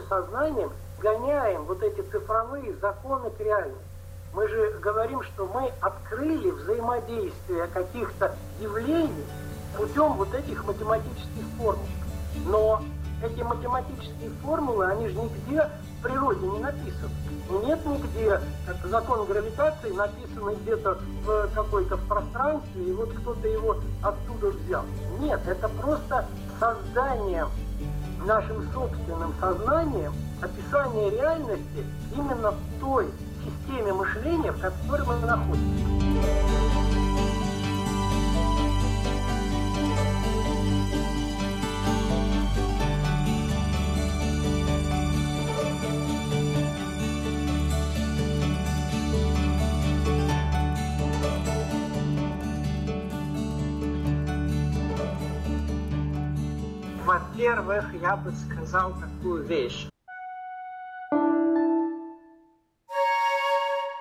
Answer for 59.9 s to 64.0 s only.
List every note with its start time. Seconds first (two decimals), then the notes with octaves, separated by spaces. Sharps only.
60.08 F#5
61.12 D4 E4
61.56 A5
62.90 C#5 A#5